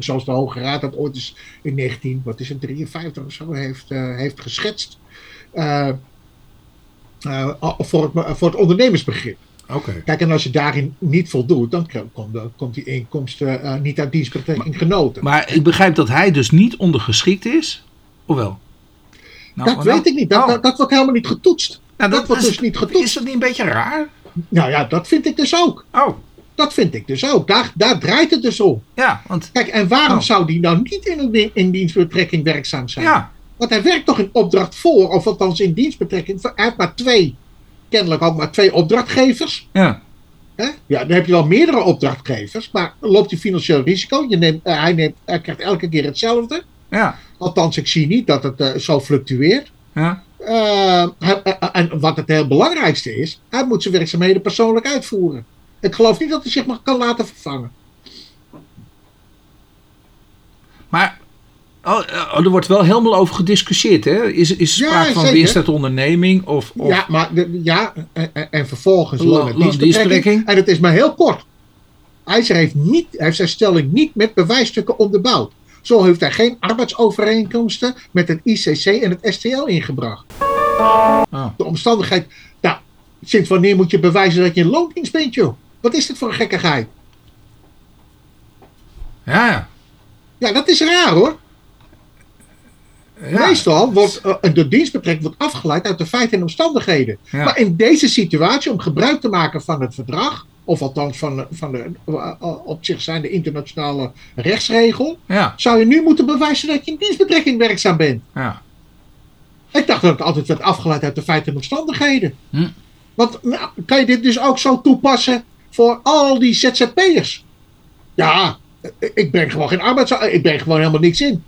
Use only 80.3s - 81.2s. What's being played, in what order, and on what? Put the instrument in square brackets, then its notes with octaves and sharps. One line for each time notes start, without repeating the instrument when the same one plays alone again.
[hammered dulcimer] C#5
D5
A3
C#4